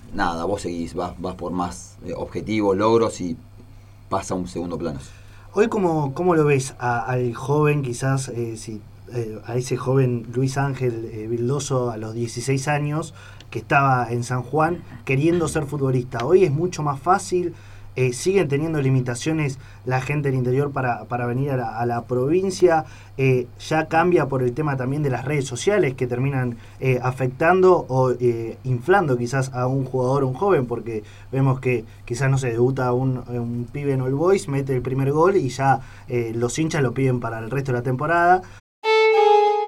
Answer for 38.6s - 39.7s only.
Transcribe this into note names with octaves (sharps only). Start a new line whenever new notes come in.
A4
G#4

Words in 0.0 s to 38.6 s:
nada, vos seguís, vas, vas por más eh, objetivos, logros y pasa a un segundo plano. Hoy, ¿cómo, cómo lo ves al joven, quizás, eh, si, eh, a ese joven Luis Ángel Vildoso a los 16 años, que estaba en San Juan queriendo ser futbolista? Hoy es mucho más fácil, eh, siguen teniendo limitaciones la gente del interior para, para venir a la, provincia, eh, ya cambia por el tema también de las redes sociales que terminan eh, afectando o eh, inflando quizás a un jugador, un joven, porque vemos que quizás no se debuta un, un pibe en All Boys, mete el primer gol y ya eh, los hinchas lo piden para el resto de la temporada.